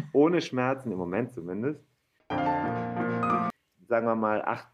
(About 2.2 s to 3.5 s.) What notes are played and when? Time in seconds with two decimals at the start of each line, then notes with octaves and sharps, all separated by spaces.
2.30 F2 D3 F3 G5
2.38 F5
2.46 A5
2.64 A#2 F3
2.97 A#2 F3
3.23 D#6
3.30 A2 F3 D6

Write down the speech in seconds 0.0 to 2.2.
ohne Schmerzen, im Moment zumindest,